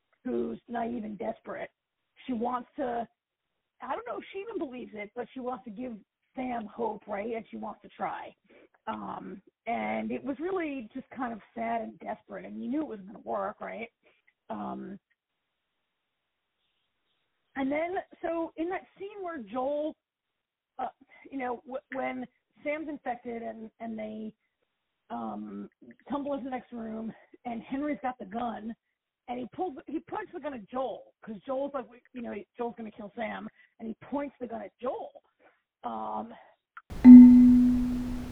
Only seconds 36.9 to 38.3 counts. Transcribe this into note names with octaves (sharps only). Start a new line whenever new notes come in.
B3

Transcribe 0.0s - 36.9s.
who's naive and desperate. She wants to. I don't know if she even believes it, but she wants to give Sam hope, right? And she wants to try. Um, and it was really just kind of sad and desperate, and you knew it wasn't going to work, right? Um, and then, so in that scene where Joel, uh, you know, w- when Sam's infected and and they um, tumble into the next room, and Henry's got the gun, and he pulls, he points the gun at Joel because Joel's like, you know, Joel's to kill Sam, and he points the gun at Joel, um,